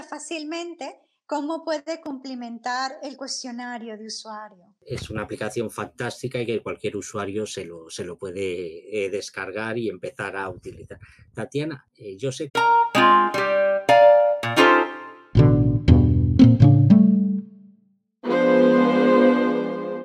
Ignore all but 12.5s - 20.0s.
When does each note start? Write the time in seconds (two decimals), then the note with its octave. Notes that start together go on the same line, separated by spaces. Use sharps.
12.55 A#4 A#5
12.95 G#3 C4 F4
13.34 G3 G4
13.89 D5 F5 G#5 A#5
14.43 A#2
14.56 C#4 D#4 F4 G4 A4 C5
15.35 A1 B2 D3
15.88 E2 G2 B2
16.39 A#2 A#3 C4
16.60 A2 C#3 D4
16.90 G3 A3
18.23 F3 G#3 B3 D4 C5